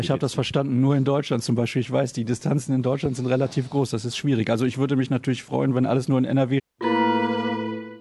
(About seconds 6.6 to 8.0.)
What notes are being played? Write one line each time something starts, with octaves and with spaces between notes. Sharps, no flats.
A2 A#3 E4 F4 B4